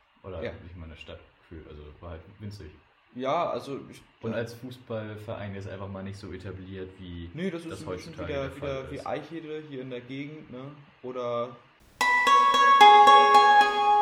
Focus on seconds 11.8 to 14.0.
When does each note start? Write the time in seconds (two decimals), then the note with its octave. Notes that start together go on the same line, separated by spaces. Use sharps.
12.01 B5
12.27 C#5
12.54 C#5
12.81 G#4
13.07 C#5
13.34 G#5
13.61 G#4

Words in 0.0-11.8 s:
Oder Ja. nicht mal eine Stadt. Für, also war halt winzig. Ja, also ich, Und als Fußballverein ist einfach mal nicht so etabliert wie nee, das ist das ein bisschen heutzutage wieder, der wieder wie ist. Eichede hier in der Gegend, ne? Oder